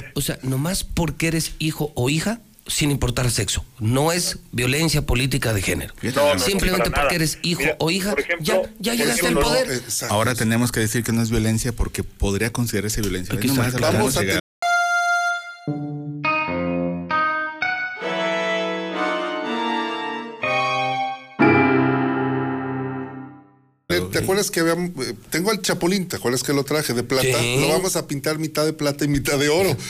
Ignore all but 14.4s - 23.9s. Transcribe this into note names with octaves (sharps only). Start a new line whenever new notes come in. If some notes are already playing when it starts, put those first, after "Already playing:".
F5
D3
D#4
F2
D#4
F#5
E3 F#3 E4 A4 B4 E5
D4 D#4 F4 A4 F#5
D3 A#3 E4 A5 A#5
C3 D#5 G5 C#6
G2 C3 E4 F4 G#4 D7